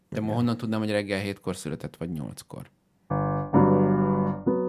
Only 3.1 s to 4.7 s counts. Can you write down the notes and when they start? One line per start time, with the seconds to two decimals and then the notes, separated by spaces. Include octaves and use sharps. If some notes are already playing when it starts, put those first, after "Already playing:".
Already playing: G1
3.53 G1 G2 F#3 B3
4.46 F#3 B3